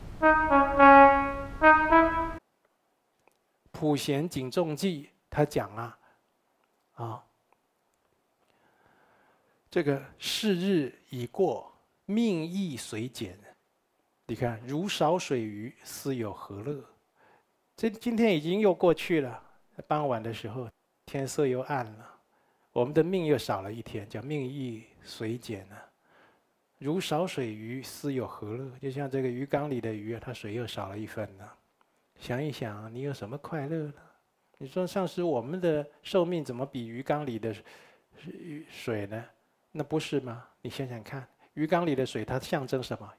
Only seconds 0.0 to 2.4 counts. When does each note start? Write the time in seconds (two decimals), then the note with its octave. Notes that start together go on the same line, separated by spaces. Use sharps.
0.23 D#4
0.51 C#4
0.79 C#4
1.62 D#4
1.91 E4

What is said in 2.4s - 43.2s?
普贤警众记，他讲啊，啊，这个是日已过，命亦随减。你看，如少水鱼，斯有何乐？这今天已经又过去了，傍晚的时候，天色又暗了，我们的命又少了一天，叫命亦随减啊。如少水鱼，斯有何乐？就像这个鱼缸里的鱼啊，它水又少了一分呢。想一想，你有什么快乐呢？你说，上师，我们的寿命怎么比鱼缸里的水呢？那不是吗？你想想看，鱼缸里的水它象征什么？